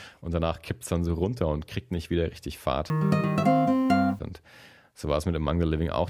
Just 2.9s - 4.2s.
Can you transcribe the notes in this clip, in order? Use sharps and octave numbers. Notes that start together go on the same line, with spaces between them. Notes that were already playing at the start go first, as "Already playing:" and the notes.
Already playing: D#3
G3
D#5
D#3
E5
C4 F5
C4
G2 F5